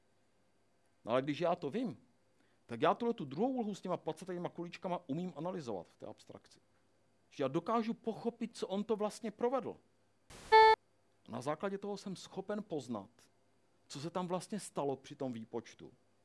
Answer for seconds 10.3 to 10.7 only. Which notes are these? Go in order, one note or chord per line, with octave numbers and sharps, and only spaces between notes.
A4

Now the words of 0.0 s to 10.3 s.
No ale když já to vím, tak já tuhle tu druhou úlohu s těma placatými kuličkama umím analyzovat v té abstrakci. Že já dokážu pochopit, co on to vlastně provedl.